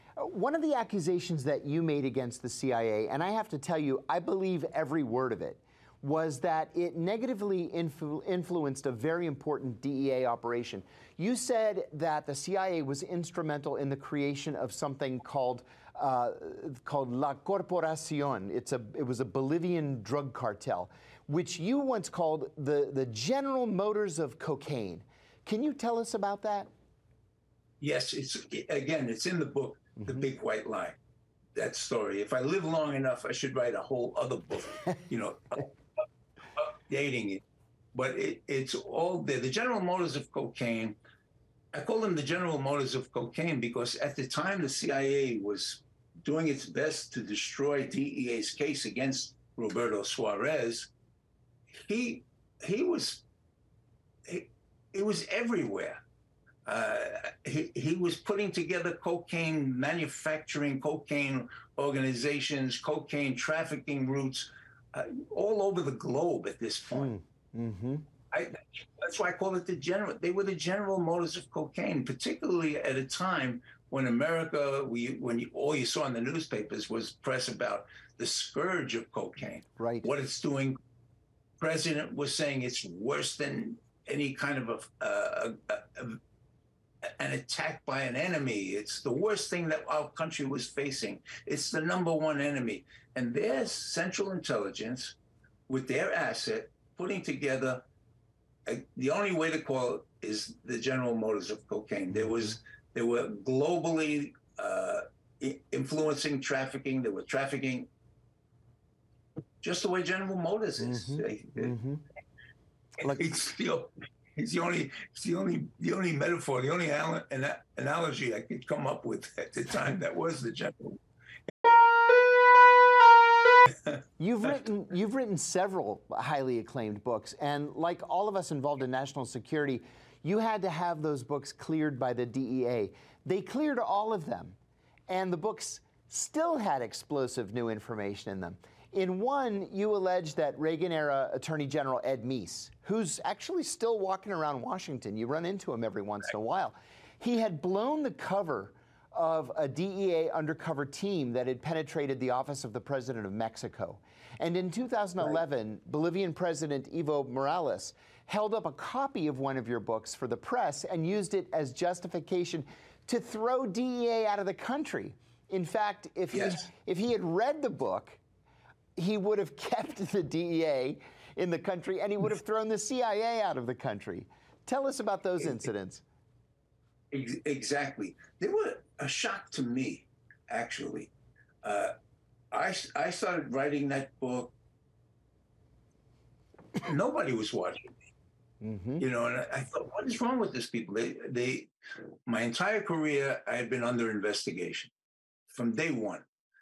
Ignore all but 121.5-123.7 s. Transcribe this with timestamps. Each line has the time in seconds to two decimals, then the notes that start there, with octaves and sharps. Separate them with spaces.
121.64 A#4
122.09 B4
122.54 B4
123.00 A#4
123.45 B4